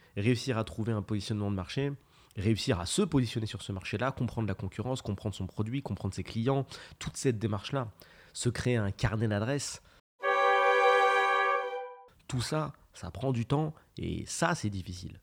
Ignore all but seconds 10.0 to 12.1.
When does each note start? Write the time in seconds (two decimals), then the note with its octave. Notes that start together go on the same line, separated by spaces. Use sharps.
10.23 G4 B4 C#5 G5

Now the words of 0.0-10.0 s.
réussir à trouver un positionnement de marché, réussir à se positionner sur ce marché-là, comprendre la concurrence, comprendre son produit, comprendre ses clients, toute cette démarche-là, se créer un carnet d'adresses,